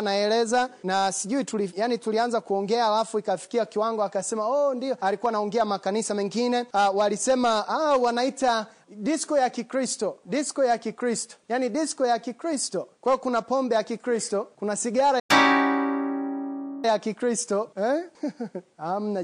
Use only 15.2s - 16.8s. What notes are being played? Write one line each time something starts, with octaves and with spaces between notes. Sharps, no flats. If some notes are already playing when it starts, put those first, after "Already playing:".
G3 C#4 D#4 E4 F#4 G4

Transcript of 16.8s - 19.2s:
ya Kikristo eh? Amna